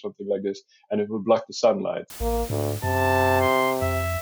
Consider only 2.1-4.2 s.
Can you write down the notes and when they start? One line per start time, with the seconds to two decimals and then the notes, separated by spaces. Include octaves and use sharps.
2.20 A1 A#3
2.50 D2 G#2
2.84 F#2 C3 A5
3.41 C6
3.82 F2 E5